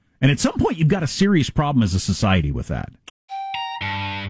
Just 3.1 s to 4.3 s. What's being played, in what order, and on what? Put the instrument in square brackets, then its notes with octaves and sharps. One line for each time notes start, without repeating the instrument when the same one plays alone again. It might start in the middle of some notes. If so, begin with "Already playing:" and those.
[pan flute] G5
[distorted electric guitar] A#5
[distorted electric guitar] G2 [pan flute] A5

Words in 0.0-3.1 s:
And at some point, you've got a serious problem as a society with that.